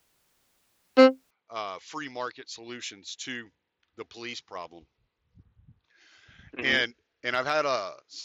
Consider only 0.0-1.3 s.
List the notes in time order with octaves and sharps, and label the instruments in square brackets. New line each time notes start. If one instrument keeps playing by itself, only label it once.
[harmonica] C4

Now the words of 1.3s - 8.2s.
uh, free market solutions to the police problem Mhm. and and I've had a